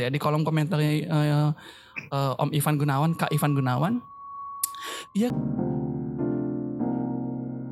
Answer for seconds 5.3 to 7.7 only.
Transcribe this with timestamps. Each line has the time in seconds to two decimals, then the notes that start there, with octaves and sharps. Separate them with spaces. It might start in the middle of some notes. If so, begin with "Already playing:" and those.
Already playing: D2 C3 D#3 G3 A#3
5.58 D2 C3 F3
6.19 C3 F3 A3 D4 F4
6.79 C2 C3 F3 A#3 D#4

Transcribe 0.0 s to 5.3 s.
ya di kolom komentarnya eh, eh, Om Ivan Gunawan Kak Ivan Gunawan Iya